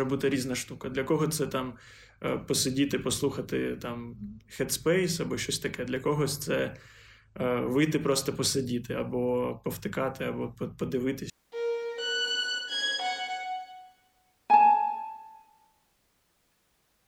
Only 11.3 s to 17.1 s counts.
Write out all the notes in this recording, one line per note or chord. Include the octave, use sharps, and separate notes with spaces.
A#4
F#6
G#6
F#5
G#5 A5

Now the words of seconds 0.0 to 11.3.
бути різна штука. Для кого це там посидіти, послухати там Headspace або щось таке. Для когось це е, вийти, просто посидіти, або повтикати, або подивитись